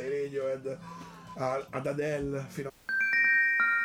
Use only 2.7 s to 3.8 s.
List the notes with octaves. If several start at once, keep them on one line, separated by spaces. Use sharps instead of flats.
G6
D7
A#6
G6
F6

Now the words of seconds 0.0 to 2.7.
ai Radiohead a- ad Adele, fino